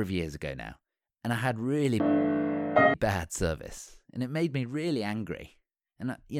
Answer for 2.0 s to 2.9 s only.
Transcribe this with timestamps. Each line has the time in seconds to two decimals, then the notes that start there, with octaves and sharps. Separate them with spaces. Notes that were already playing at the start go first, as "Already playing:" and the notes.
Already playing: G1 G2 E3 A3
2.76 C#3 D#5 F5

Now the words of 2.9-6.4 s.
bad service, and it made me really angry. And, you